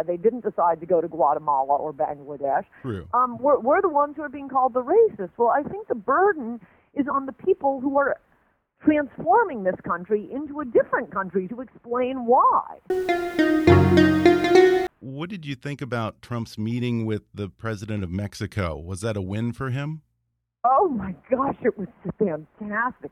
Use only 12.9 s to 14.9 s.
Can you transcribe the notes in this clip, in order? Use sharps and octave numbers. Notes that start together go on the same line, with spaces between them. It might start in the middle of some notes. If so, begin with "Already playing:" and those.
Already playing: F#4
F4
D#4
F#2 C#3 F#3 F4
D#4
F4
F4
F#4